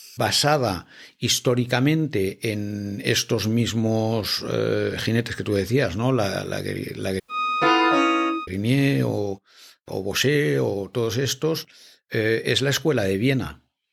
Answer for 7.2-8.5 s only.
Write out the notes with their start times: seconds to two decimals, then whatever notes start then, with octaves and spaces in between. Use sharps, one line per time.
7.31 D#6
7.62 B3 E4 F4 A4
7.91 C#4 D#4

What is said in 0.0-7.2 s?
basada históricamente en estos mismos eh, jinetes que tú decías, ¿no? La, la,